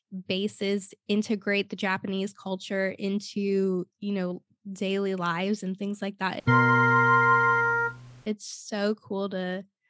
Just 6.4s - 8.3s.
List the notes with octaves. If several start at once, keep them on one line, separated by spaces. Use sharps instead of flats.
B2 A#4 C6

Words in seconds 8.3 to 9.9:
It's so cool to